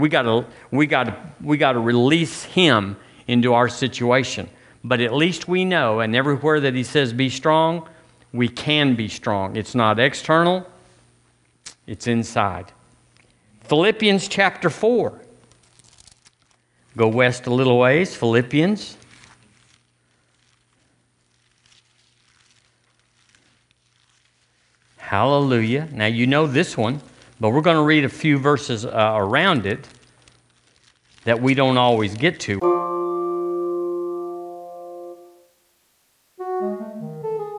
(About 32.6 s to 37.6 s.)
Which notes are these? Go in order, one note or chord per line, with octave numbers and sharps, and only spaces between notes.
F3 D5
F#4
G#3
A3
D#3
A4
G#4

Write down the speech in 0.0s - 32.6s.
We got to we got to we got to release him into our situation. But at least we know, and everywhere that he says be strong, we can be strong. It's not external, it's inside. Philippians chapter 4. Go west a little ways, Philippians. Hallelujah. Now you know this one, but we're going to read a few verses uh, around it that we don't always get to.